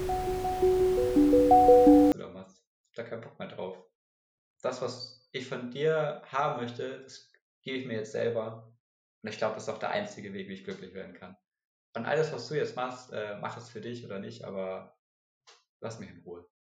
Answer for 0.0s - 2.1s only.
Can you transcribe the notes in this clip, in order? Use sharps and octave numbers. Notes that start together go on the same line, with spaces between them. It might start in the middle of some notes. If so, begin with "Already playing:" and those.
Already playing: F#4
F#5
F#4
F#5
F#4
F#4
B4
D4
B4
F#5
B4
D4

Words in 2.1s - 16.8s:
du da machst. Ich hab da keinen Bock mehr drauf. Das, was ich von dir haben möchte, das gebe ich mir jetzt selber. Und ich glaube, das ist auch der einzige Weg, wie ich glücklich werden kann. Und alles, was du jetzt machst, äh, mach es für dich oder nicht, aber lass mich in Ruhe.